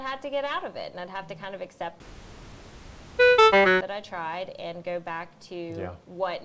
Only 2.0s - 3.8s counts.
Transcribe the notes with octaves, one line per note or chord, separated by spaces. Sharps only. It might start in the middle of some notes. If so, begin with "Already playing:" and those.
B4
A4
G3
F#3